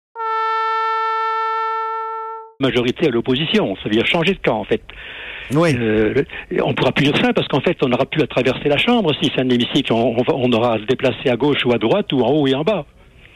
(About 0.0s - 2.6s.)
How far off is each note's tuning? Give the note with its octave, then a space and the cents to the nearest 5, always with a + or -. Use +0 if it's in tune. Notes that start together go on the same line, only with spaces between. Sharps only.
A4 +25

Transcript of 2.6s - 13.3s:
majorité à l'opposition. Ça veut dire changer de camp, en fait. Oui. Euh, on pourra plus dire ça parce qu'en fait, on n'aura plus à traverser la chambre. Si c'est un hémicycle, on, aura à se déplacer à gauche ou à droite ou en haut et en bas.